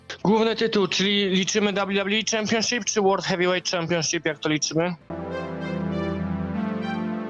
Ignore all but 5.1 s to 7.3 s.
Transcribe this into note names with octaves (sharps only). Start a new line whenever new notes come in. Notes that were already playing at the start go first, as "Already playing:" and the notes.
Already playing: F2 E3 G3
C5
C5
D5
G2 F3 A3
G5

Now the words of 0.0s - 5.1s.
Główny tytuł, czyli liczymy WWE Championship czy World Heavyweight Championship, jak to liczymy?